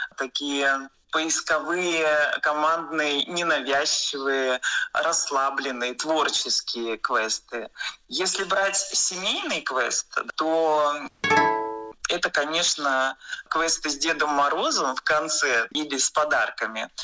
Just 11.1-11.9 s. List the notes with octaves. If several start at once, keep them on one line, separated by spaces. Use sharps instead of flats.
C#5
A4
E4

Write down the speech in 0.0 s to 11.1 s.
такие поисковые, командные, ненавязчивые, расслабленные, творческие квесты. Если брать семейный квест, то